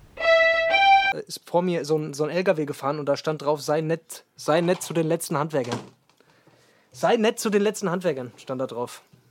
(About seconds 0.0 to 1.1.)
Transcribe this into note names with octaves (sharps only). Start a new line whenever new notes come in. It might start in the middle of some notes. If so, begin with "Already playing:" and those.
E5
G5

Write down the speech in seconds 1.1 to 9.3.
äh, ist vor mir so ein, so ein LKW gefahren und da stand drauf, sei nett, sei nett zu den letzten Handwerkern. Sei nett zu den letzten Handwerkern, stand da drauf.